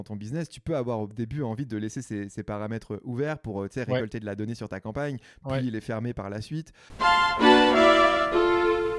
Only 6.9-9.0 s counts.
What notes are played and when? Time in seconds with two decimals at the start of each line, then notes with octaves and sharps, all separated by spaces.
7.01 F5 A5 C6
7.39 A#3 D4 F#4 B4 A5 B5
7.74 E4 D5 E5 F5
8.32 F4 A4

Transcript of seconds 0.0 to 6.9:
ton business, tu peux avoir au début envie de laisser ces, paramètres ouverts pour, récolter de la donnée sur ta campagne, puis les fermer par la suite.